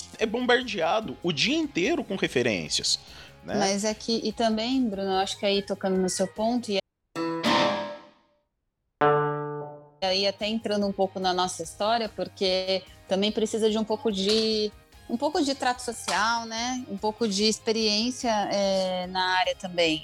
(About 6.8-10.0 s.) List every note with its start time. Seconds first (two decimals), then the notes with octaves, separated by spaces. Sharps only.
7.16 E3
7.45 E2 G#2 C3 E3 F3 G#3 D4 A#5
9.01 D3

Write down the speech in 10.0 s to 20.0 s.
aí até entrando um pouco na nossa história, porque também precisa de um pouco de um pouco de trato social, né? Um pouco de experiência é, na área também.